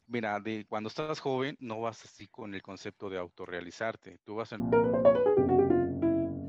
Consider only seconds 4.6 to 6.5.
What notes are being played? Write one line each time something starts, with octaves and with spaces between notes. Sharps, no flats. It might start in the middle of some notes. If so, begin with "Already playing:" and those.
Already playing: C2 A#2 F3
A#4
B4
C5
C#5
B4
G#4
F#1 E2 C3 G4
F#4
G4
F4
E4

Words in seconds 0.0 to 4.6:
Mira, de cuando estás joven no vas así con el concepto de autorrealizarte, tú vas